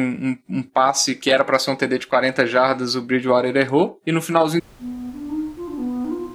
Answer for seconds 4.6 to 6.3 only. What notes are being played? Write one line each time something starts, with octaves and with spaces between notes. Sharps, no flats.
B3
D4
D#4
F4
D4
B3
D#4
F4